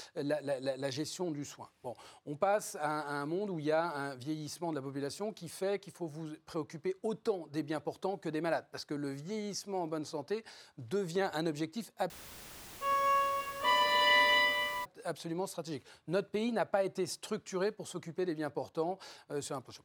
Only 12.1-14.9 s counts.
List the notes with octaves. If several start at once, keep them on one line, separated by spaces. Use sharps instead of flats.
C#5
D5 B5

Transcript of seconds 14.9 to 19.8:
absolument stratégique. Notre pays n'a pas été structuré pour s'occuper des bien portants. Euh, c'est impossible.